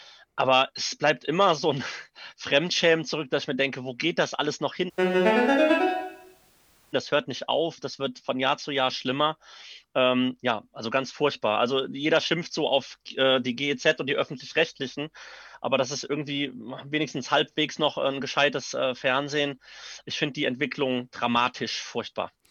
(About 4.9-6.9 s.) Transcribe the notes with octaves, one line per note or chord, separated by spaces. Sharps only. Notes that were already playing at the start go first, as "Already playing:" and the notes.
F#3
F#3
A3
B3
C#4
D#4
E4
F#4